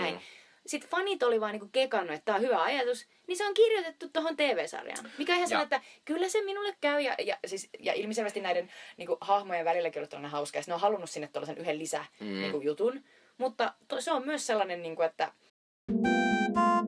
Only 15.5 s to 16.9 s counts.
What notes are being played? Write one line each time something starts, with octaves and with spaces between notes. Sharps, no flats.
G3 A3 A#3
B3 F4 G5
G#3
A3 F4